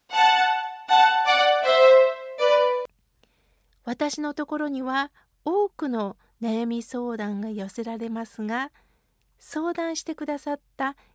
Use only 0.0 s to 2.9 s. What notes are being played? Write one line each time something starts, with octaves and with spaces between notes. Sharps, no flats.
F#5 A5
F#5 A5
D5 F#5
C5 E5
B4 D5